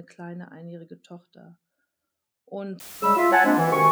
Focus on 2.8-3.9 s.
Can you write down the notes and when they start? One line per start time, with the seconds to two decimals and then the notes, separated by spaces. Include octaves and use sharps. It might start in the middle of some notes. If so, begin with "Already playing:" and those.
3.02 C#3 G3 G#3 B5 E6
3.17 F4 E5
3.32 C#5 F#5 G#5 A5
3.44 F3 G#3 A#3 C4 D4
3.58 E3
3.72 C3 D#3 F#4 G#5 C#6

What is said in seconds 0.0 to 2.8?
kleine einjährige Tochter. Und